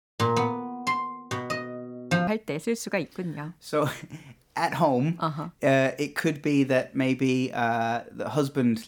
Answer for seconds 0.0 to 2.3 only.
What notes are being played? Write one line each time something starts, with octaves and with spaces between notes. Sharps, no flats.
A#2
B3
C6
B2
D#5
F3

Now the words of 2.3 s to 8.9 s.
할때쓸 수가 있군요. So at home, Uh-huh. uh, it could be that maybe uh, the husband